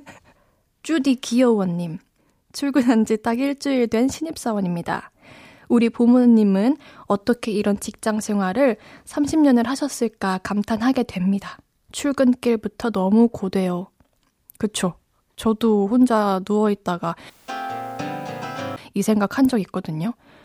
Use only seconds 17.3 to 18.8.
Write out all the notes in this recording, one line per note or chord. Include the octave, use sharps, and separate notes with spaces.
A3 C4 F4 G4 G#4
A#2
D3 F3 G3 B3 D#4
A#2 B3 G#4
C4 E4 B4 C5
G#2 C3 F#3 E4 F4 B5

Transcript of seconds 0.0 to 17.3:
쭈디 귀여워님. 출근한 지 딱 일주일 된 신입사원입니다. 우리 부모님은 어떻게 이런 직장 생활을 30년을 하셨을까 감탄하게 됩니다. 출근길부터 너무 고돼요. 그쵸. 저도 혼자 누워있다가